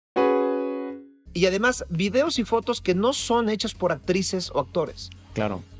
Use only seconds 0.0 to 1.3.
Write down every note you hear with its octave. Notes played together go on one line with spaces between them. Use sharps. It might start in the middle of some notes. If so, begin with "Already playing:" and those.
C#4 F#4 G#4 B4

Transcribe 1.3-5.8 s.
Y además, videos y fotos que no son hechas por actrices o actores. Claro.